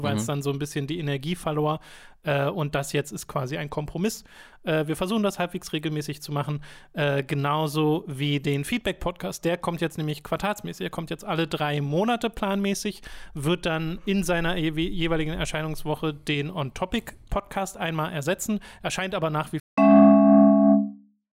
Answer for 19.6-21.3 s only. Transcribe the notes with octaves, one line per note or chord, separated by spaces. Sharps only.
G#3 C#4 E5 F#5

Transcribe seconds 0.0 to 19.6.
weil Mhm. es dann so ein bisschen die Energie verlor. Äh, und das jetzt ist quasi ein Kompromiss. Äh, wir versuchen das halbwegs regelmäßig zu machen, äh, genauso wie den Feedback-Podcast. Der kommt jetzt nämlich quartalsmäßig. Er kommt jetzt alle drei Monate planmäßig, wird dann in seiner je jeweiligen Erscheinungswoche den On-Topic-Podcast einmal ersetzen, erscheint aber nach wie